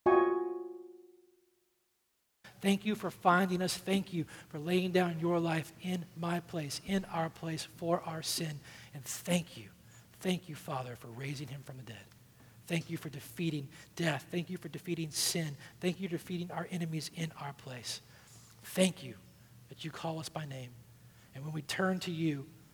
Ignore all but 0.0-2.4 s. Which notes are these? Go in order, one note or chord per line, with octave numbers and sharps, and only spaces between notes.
F4 F#4 D#5 G5 G#5 C#6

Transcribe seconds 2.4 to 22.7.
Thank you for finding us. Thank you for laying down your life in my place, in our place for our sin. And thank you, thank you, Father, for raising him from the dead. Thank you for defeating death. Thank you for defeating sin. Thank you for defeating our enemies in our place. Thank you that you call us by name. And when we turn to you,